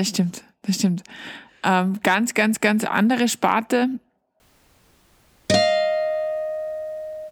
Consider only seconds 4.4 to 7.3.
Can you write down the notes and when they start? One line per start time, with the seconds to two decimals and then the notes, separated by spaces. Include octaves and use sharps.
5.50 D#5 F5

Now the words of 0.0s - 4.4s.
das stimmt, das stimmt. Ähm, ganz, ganz, ganz andere Sparte